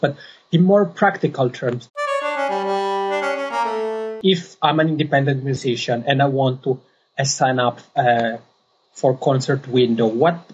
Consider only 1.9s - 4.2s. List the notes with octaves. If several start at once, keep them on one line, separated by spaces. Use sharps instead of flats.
D5
C#5
D4
C#4
G3
G3
D4
C#4
C#4
A#3
A3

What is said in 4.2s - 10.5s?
if I'm an independent musician and I want to a sign up uh, for concert window, what